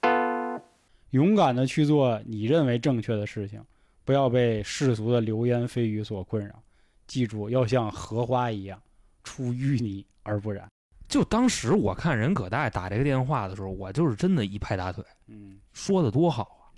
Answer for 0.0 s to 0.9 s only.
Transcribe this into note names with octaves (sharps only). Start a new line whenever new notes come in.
B3 F4 A4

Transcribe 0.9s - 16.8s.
勇敢的去做你认为正确的事情，不要被世俗的流言蜚语所困扰。记住，要像荷花一样，出淤泥而不染。就当时我看任葛大爷打这个电话的时候，我就是真的一拍大腿，嗯，说的多好啊！